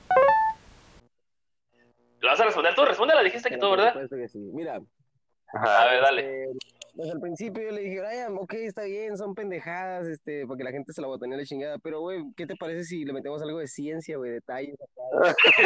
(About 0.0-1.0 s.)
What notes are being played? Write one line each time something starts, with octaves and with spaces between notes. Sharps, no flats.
F#5
C5
C#5
A5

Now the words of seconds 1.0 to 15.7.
¿Lo vas a responder tú? Respóndela, dijiste que tú, ¿verdad? supuesto que sí. Mira, Ajá. A ver, dale. Eh, pues al principio yo le dije, Brian, ok, está bien, son pendejadas, este, porque la gente se la botanea la chingada, pero güey, ¿qué te parece si le metemos algo de ciencia, güey, detalles?